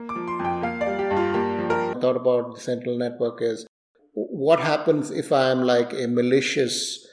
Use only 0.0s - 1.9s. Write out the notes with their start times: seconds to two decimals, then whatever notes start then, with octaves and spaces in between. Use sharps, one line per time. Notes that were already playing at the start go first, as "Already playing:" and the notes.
Already playing: A#3
0.09 D6
0.15 F3
0.27 C6
0.39 F2
0.45 G5
0.63 A#3 F5
0.81 D5
0.86 G3
0.99 G4
1.11 G2
1.17 F4
1.34 A#3 G4
1.58 F3
1.70 A#4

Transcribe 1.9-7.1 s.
thought about the central network is what happens if I am like a malicious